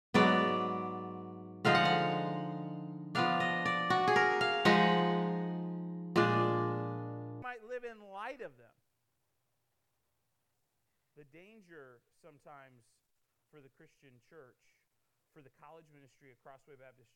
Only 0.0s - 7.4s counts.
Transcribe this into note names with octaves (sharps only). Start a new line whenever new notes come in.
G#2 F#3 B3 D5
D3 F3 G#3 D#4 F5
F#5
F5
F3 B3 D4 F5
D#5
D5
F#4
G#4
A#4
F5
F3 G#3 D#4 F#5
A#2 G#3 D4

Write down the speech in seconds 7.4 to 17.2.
might live in light of them. The danger sometimes for the Christian church, for the college ministry at Crossway Baptist